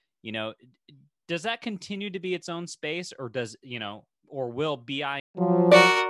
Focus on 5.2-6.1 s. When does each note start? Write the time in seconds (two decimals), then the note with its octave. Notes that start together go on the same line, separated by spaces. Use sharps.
5.37 F3 F#3
5.71 F#4 A#4 D5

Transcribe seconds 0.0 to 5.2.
You know, does that continue to be its own space, or does you know, or will BI